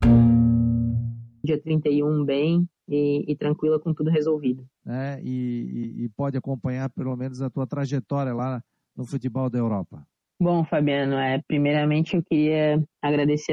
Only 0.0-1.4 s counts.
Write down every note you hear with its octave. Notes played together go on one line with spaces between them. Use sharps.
E2 A#2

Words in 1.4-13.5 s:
dia 31 bem, e, e tranquila com tudo resolvido. É, e, e, pode acompanhar pelo menos a tua trajetória lá no futebol da Europa. Bom, Fabiano, é, primeiramente eu queria agradecer